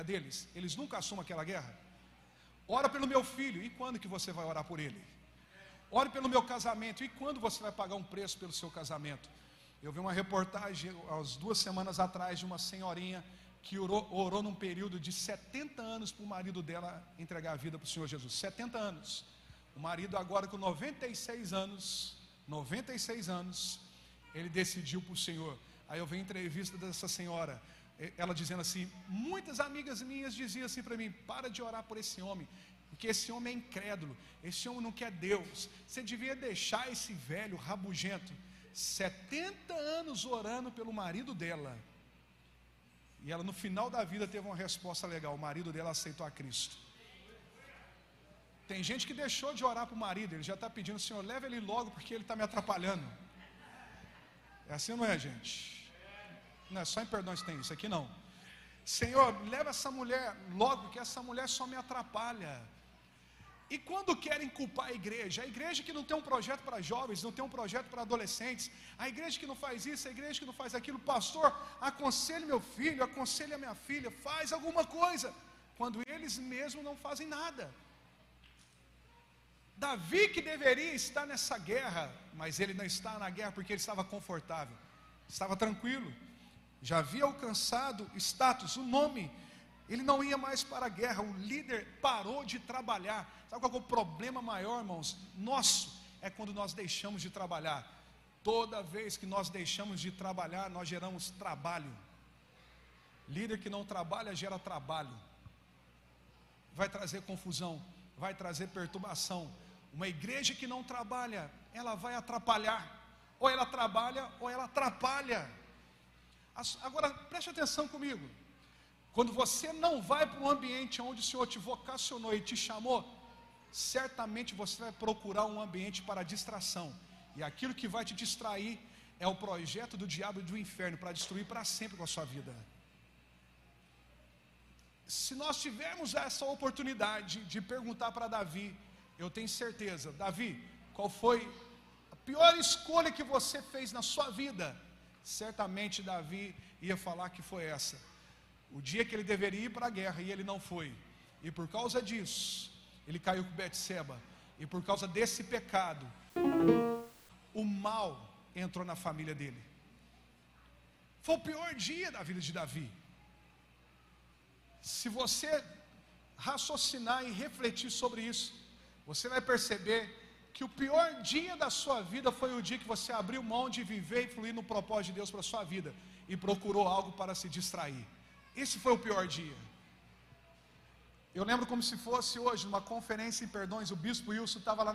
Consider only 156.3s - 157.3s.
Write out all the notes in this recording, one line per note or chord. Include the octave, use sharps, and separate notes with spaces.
F4
C#4
E4
E3
A#3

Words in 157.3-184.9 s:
o mal entrou na família dele. Foi o pior dia da vida de Davi. Se você raciocinar e refletir sobre isso, você vai perceber que o pior dia da sua vida foi o dia que você abriu mão de viver e fluir no propósito de Deus para a sua vida e procurou algo para se distrair. Esse foi o pior dia. Eu lembro como se fosse hoje, numa conferência em perdões, o bispo Wilson estava lá